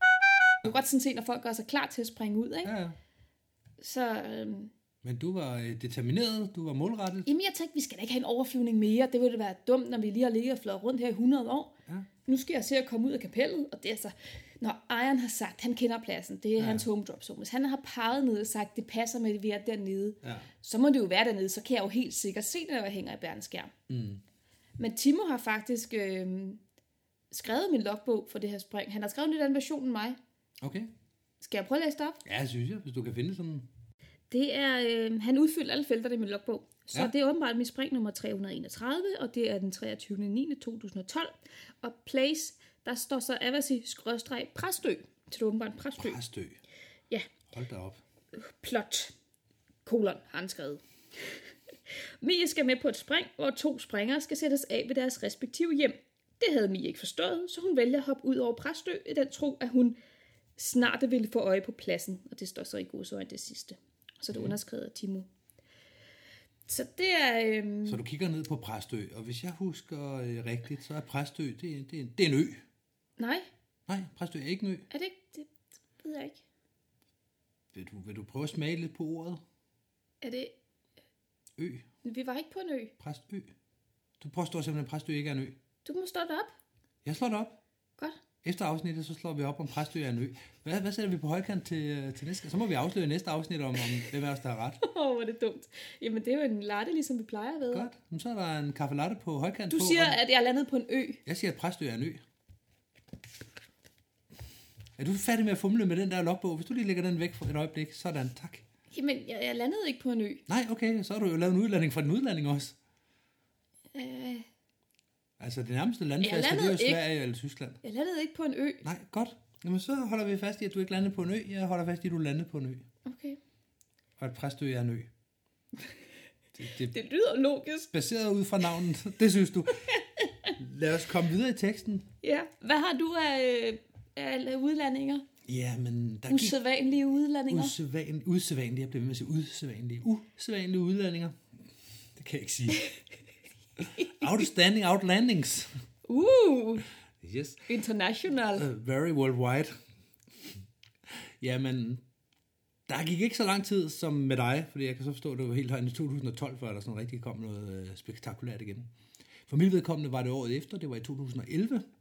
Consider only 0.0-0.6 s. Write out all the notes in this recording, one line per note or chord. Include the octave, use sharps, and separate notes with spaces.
F#5
G5
F#5